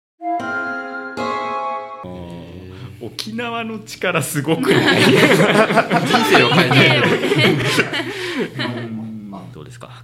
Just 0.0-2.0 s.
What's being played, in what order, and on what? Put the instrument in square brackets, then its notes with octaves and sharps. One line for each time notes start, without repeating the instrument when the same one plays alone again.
[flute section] E4 F5
[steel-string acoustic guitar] C4 [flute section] G#4 F6
[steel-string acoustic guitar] G#4 C5 E5 [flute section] C#6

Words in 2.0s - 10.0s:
沖縄の力すごくない？人生を変えないどうですか？